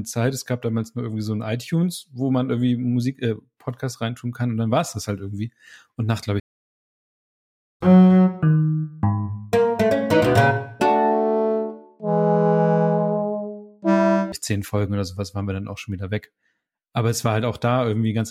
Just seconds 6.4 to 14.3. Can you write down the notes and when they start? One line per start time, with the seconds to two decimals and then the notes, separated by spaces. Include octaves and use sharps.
7.82 F#3
8.43 D#3
9.03 G#2
9.53 A#3
9.79 A3
9.91 C#4
10.10 E3 D#4
10.22 D2 B2
10.35 A#2 C#3
10.81 A3 D4 F#4
12.02 E3 G#3
13.85 G3 E4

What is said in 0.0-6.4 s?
Zeit. Es gab damals nur irgendwie so ein iTunes, wo man irgendwie Musik, äh, Podcast reintun kann und dann war es das halt irgendwie. Und nach, glaube